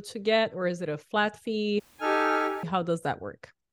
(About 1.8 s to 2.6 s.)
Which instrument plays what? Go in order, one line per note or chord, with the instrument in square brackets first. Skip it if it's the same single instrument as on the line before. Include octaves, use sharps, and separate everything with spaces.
[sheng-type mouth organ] D#4 A4 F6 [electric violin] G4 G#5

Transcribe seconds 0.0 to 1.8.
to get, or is it a flat fee?